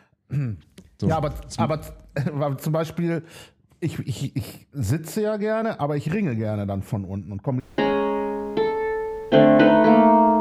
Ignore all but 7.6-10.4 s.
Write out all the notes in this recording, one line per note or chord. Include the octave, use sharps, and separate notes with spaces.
G#3 C#4 A#5
A4
D3 A3 C4
A3 D#4 B4
A3 A#3